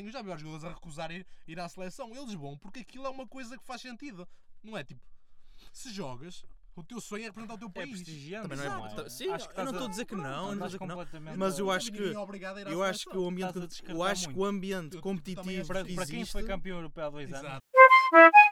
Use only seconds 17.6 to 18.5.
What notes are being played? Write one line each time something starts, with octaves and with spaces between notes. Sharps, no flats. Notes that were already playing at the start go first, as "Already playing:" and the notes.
C5
C6
E4
G#5